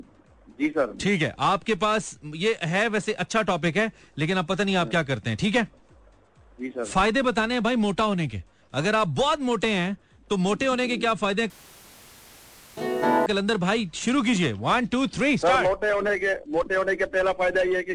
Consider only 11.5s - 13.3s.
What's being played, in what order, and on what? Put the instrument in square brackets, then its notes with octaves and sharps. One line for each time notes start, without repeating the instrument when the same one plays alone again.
[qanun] A3 B3 F#4
[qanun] G#3 B3 A#4 [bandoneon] D4 E4